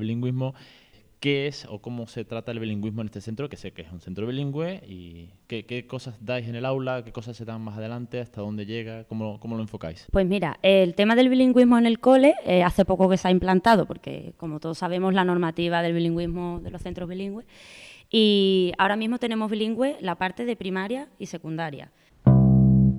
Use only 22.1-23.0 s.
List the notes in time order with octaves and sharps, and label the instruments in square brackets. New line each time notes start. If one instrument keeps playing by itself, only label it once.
[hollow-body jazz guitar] C2